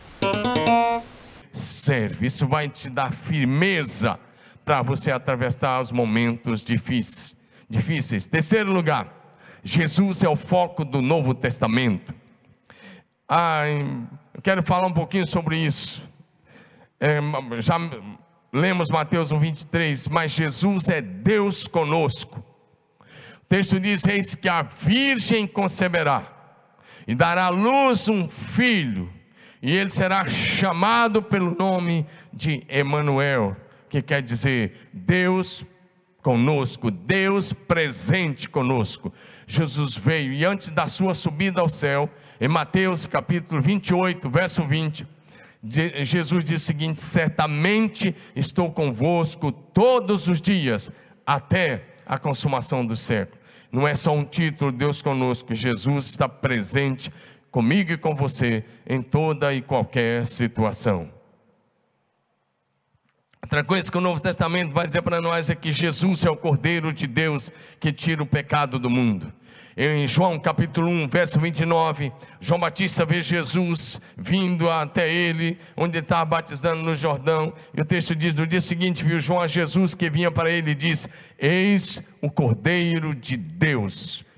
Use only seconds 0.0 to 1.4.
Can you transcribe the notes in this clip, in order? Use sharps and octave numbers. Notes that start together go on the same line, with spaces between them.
G3
G#3
B3
D#3
A#3